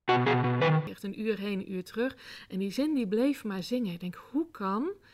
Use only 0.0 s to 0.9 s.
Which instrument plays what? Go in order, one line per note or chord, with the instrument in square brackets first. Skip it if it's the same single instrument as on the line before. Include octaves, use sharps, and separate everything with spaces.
[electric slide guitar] B2 F#4
B2 G#4
B2
D#3 B4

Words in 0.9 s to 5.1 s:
Echt een uur heen, een uur terug. En die zin die bleef maar zingen. Ik denk, hoe kan